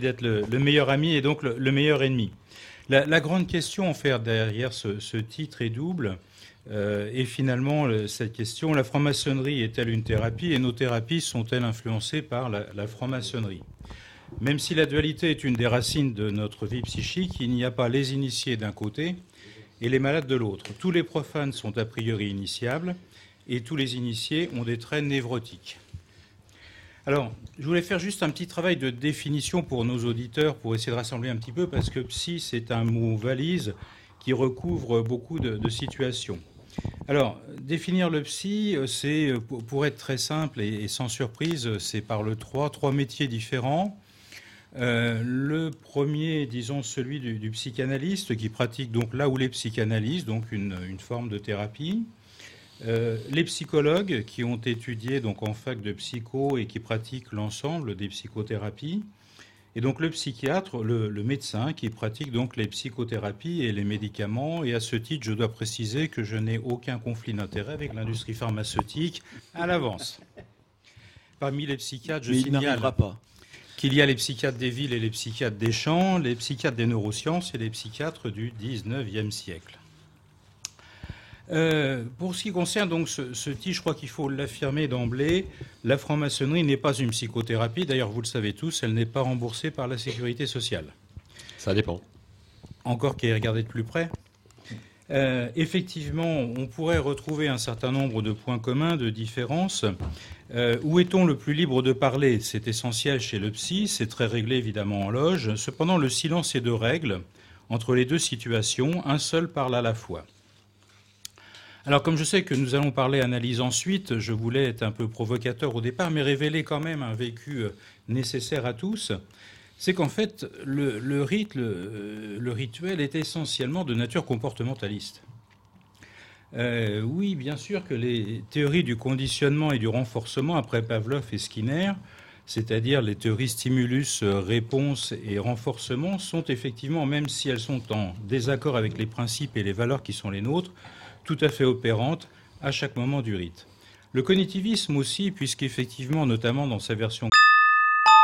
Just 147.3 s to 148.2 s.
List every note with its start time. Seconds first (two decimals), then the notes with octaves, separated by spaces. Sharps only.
147.32 D#6 A6 E7
148.06 A5 D#6